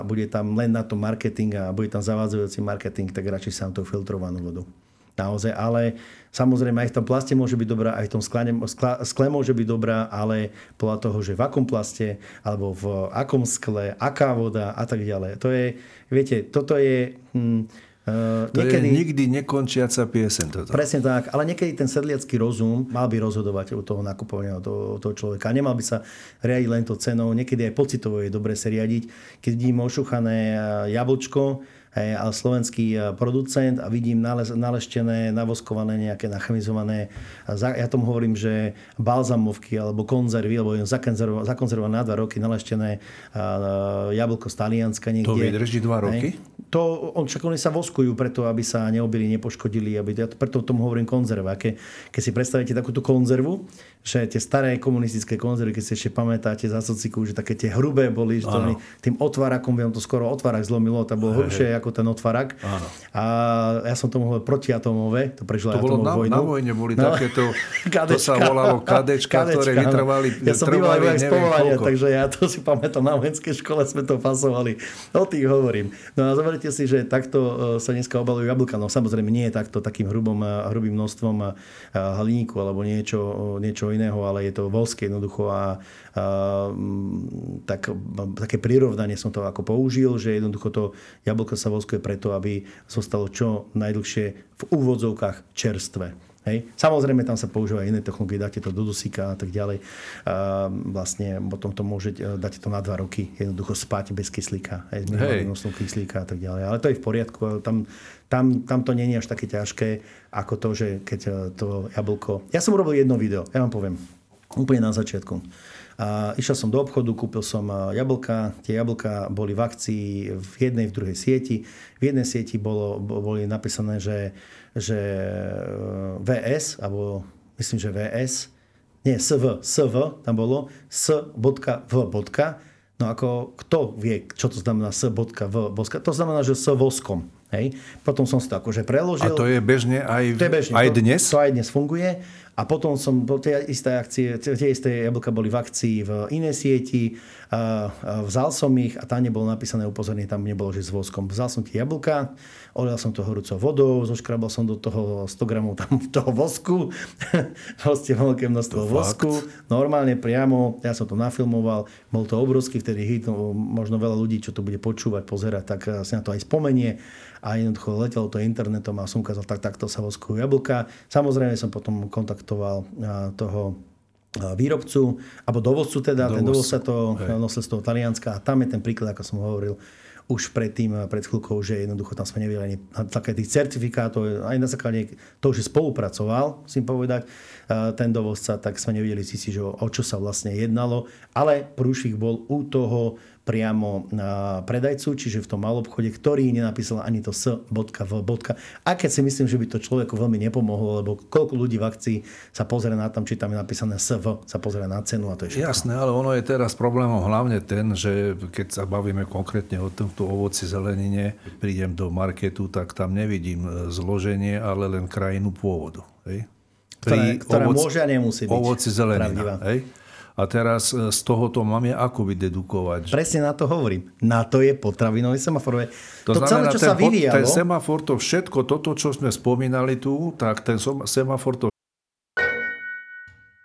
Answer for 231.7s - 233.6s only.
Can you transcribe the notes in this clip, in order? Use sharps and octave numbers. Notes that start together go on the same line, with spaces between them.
F#6 A#6 C#7